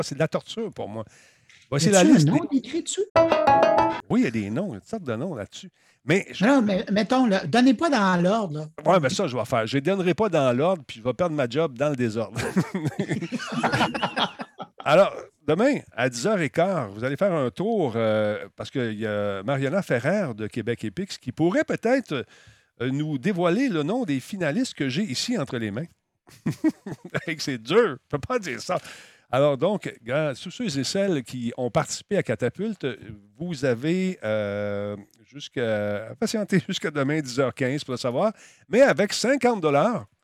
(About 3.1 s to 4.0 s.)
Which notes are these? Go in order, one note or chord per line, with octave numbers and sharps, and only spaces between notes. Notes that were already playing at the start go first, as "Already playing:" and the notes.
E4 E5
D#4
C#4 G#5
D#4
E4 A5